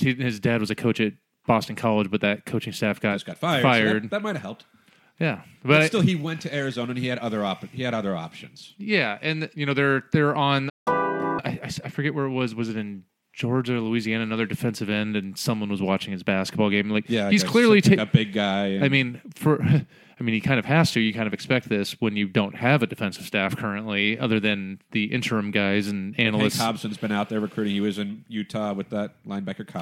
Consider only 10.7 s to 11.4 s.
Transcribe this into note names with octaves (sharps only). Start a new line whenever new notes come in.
C#3 E3 G3 G4 B4
C#3 E3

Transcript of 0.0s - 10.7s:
He, his dad was a coach at Boston College, but that coaching staff got just got fired. so that, that might have helped. yeah, But, but, I- still, he went to Arizona and he had other op- he had other options. yeah, and you know they're they're on.